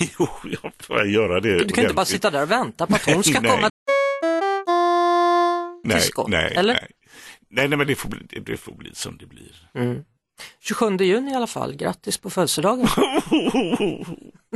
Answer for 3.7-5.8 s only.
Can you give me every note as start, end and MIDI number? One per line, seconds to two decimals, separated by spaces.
3.88 4.17 73
4.22 4.39 64
4.41 4.58 67
4.68 5.80 65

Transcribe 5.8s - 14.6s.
till skott, Nej, eller? nej. nej, nej, men det får, bli, det, det får bli som det blir. Mm. 27 juni i alla fall, grattis på födelsedagen.